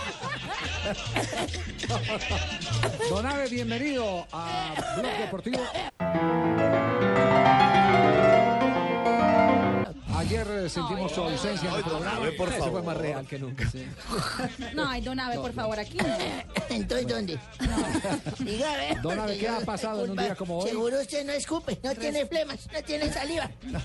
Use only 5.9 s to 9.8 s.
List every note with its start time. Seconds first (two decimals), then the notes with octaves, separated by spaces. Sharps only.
6.00 F2 E5
6.14 E3
6.29 A#3
6.44 A2
6.58 C#4 E5
6.73 A#2
6.87 B3
7.01 G3
7.16 C3 E5
7.26 E5
7.31 C3 F5
7.45 C3 G5
7.60 G3 G#5
7.74 G3 G5
7.84 F#5
7.88 B2
7.93 F5
8.03 D3 D#5
8.13 E5
8.18 G3
8.23 E5
8.32 A#3 F5
8.47 A#3
8.61 C4
8.76 F3
8.90 A#3
9.05 A#3
9.19 G2 D#5
9.28 E5
9.34 G2 F5
9.48 C4
9.63 B2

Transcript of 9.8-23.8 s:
Ayer eh, sentimos su ausencia en el programa. Ese fue más real que nunca. No, ay, don Abe, por favor, aquí no. Entonces, ¿dónde? Dígame. Don Abe, ¿qué ha pasado en un día como hoy? Seguro usted no escupe, no tiene flemas, no tiene saliva.